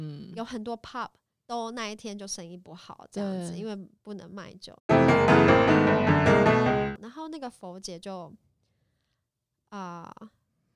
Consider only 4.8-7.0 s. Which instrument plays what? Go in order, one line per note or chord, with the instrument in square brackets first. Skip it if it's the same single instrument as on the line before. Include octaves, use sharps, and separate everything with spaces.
[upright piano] F2 C3 E3 A3
F#1 G#3 A#3
F#2 C#3 E3 A3 B3
A1 A#3 C4
G#2 D#3 A3 B3
G1
F#2 D3
C2 G#3 A#3
B2 A3
C#2 G#3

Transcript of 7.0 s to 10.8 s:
然后那个佛节就啊。呃